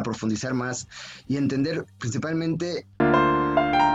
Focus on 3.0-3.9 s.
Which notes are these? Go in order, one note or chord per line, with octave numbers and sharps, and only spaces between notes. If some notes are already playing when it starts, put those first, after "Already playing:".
Already playing: D2 D3 A#3 D4 F4
C5
F5
G5
A#5